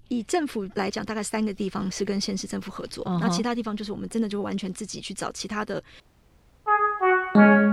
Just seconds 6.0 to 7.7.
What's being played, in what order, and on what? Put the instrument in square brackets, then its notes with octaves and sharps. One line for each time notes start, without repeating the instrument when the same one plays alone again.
[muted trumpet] G#4
F#4
[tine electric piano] G#3 [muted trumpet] C#4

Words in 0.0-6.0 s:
以政府来讲，大概三个地方是跟县市政府合作，那、uh 其他地方就是我们真的就完全自己去找其他的